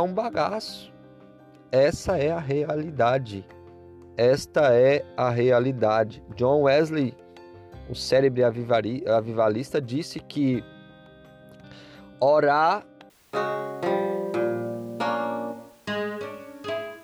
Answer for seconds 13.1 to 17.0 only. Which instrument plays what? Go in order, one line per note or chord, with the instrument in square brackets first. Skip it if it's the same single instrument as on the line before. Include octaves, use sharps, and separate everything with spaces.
[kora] C#3 G#3 F#4
F3 G3
A#2
A#3 C#4 D4
[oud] G#3
C#4 D4
E4 G#4